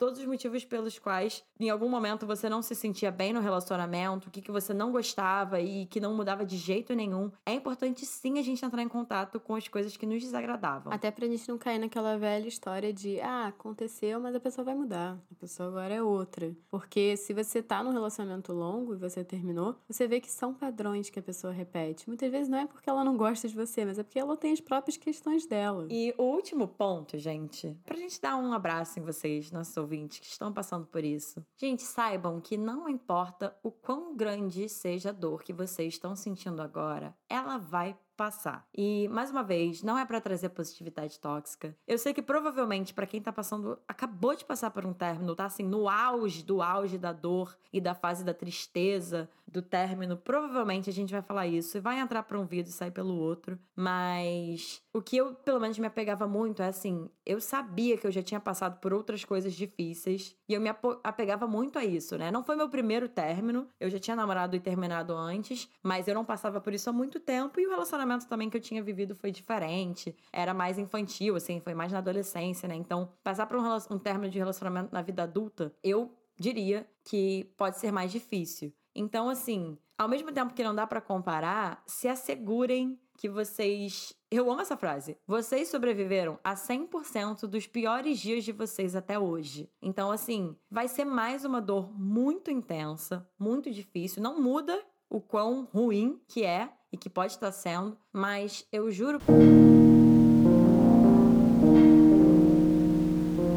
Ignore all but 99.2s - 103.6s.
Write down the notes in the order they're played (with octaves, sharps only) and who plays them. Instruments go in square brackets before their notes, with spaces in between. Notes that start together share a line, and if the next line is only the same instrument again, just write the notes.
[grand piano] A#2 A#3 D#4 [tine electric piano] D#3
[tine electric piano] F3
G3
C4
A#3
G3
[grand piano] D#3 A#3 D#4
[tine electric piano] G3
F3
F3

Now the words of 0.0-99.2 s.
todos os motivos pelos quais em algum momento você não se sentia bem no relacionamento, o que, que você não gostava e que não mudava de jeito nenhum. É importante sim a gente entrar em contato com as coisas que nos desagradavam. Até pra gente não cair naquela velha história de, ah, aconteceu, mas a pessoa vai mudar. A pessoa agora é outra. Porque se você tá num relacionamento longo e você terminou, você vê que são padrões que a pessoa repete. Muitas vezes não é porque ela não gosta de você, mas é porque ela tem as próprias questões dela. E o último ponto, gente, pra gente dar um abraço em vocês, nossos ouvintes que estão passando por isso. Gente, saibam que não importa o quão grande seja a dor que vocês estão sentindo agora, ela vai passar. E mais uma vez, não é para trazer positividade tóxica. Eu sei que provavelmente para quem tá passando, acabou de passar por um término, tá assim no auge do auge da dor e da fase da tristeza do término, provavelmente a gente vai falar isso e vai entrar por um vídeo e sair pelo outro, mas o que eu pelo menos me apegava muito é assim, eu sabia que eu já tinha passado por outras coisas difíceis e eu me apegava muito a isso, né? Não foi meu primeiro término, eu já tinha namorado e terminado antes, mas eu não passava por isso há muito tempo e o relacionamento também que eu tinha vivido foi diferente, era mais infantil, assim, foi mais na adolescência, né? Então, passar por um, um término de relacionamento na vida adulta, eu diria que pode ser mais difícil. Então, assim, ao mesmo tempo que não dá para comparar, se assegurem que vocês. Eu amo essa frase. Vocês sobreviveram a 100% dos piores dias de vocês até hoje. Então, assim, vai ser mais uma dor muito intensa, muito difícil. Não muda o quão ruim que é e que pode estar sendo, mas eu juro